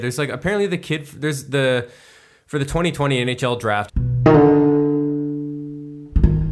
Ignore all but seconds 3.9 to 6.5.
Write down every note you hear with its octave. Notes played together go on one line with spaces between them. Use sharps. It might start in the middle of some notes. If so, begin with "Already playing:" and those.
B2
D#3
D3
D3
D#3